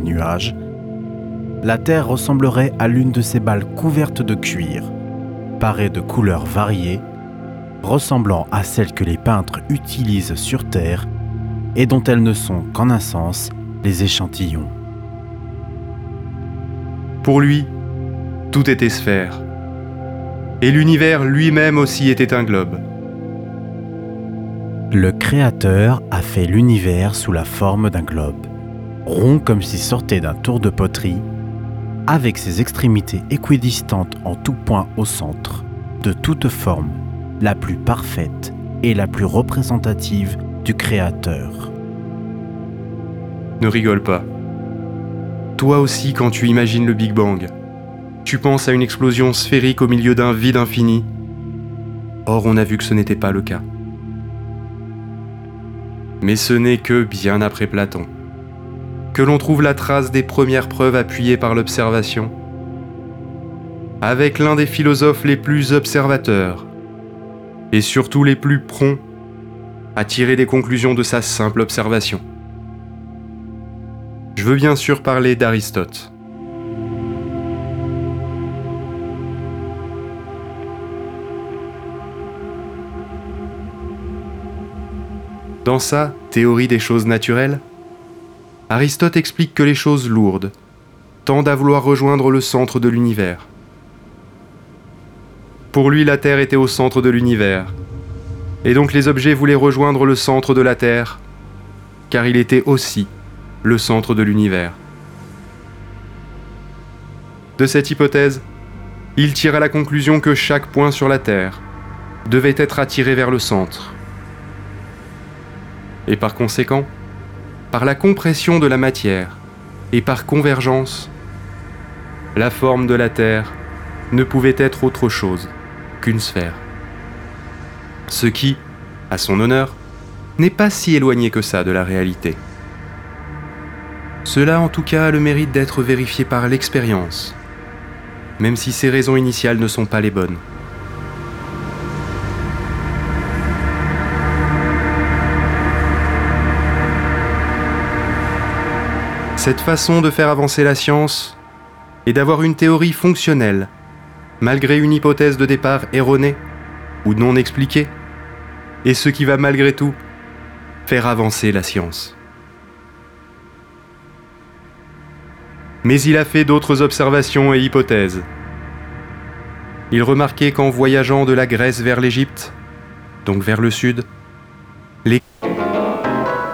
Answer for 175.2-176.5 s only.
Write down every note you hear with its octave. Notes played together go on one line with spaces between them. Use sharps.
C#3 E3 F3 A3 C#4
F#2 G#3 F4
G#3 A3 B3 D4 E4
D2 C3 D#4 C5 E5 G#5
B4 C#5 E5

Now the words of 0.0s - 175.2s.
nuages, la Terre ressemblerait à l'une de ces balles couvertes de cuir, parées de couleurs variées, ressemblant à celles que les peintres utilisent sur Terre et dont elles ne sont qu'en un sens les échantillons. Pour lui, tout était sphère et l'univers lui-même aussi était un globe. Le Créateur a fait l'univers sous la forme d'un globe, rond comme s'il sortait d'un tour de poterie, avec ses extrémités équidistantes en tout point au centre, de toute forme, la plus parfaite et la plus représentative du Créateur. Ne rigole pas. Toi aussi quand tu imagines le Big Bang, tu penses à une explosion sphérique au milieu d'un vide infini. Or, on a vu que ce n'était pas le cas. Mais ce n'est que bien après Platon que l'on trouve la trace des premières preuves appuyées par l'observation, avec l'un des philosophes les plus observateurs, et surtout les plus prompts à tirer des conclusions de sa simple observation. Je veux bien sûr parler d'Aristote. Dans sa théorie des choses naturelles, Aristote explique que les choses lourdes tendent à vouloir rejoindre le centre de l'univers. Pour lui, la Terre était au centre de l'univers, et donc les objets voulaient rejoindre le centre de la Terre, car il était aussi le centre de l'univers. De cette hypothèse, il tira la conclusion que chaque point sur la Terre devait être attiré vers le centre. Et par conséquent, par la compression de la matière et par convergence, la forme de la Terre ne pouvait être autre chose sphère. Ce qui, à son honneur, n'est pas si éloigné que ça de la réalité. Cela en tout cas a le mérite d'être vérifié par l'expérience, même si ses raisons initiales ne sont pas les bonnes. Cette façon de faire avancer la science est d'avoir une théorie fonctionnelle, malgré une hypothèse de départ erronée ou non expliquée, et ce qui va malgré tout faire avancer la science. Mais il a fait d'autres observations et hypothèses. Il remarquait qu'en voyageant de la Grèce vers l'Égypte, donc vers le sud, les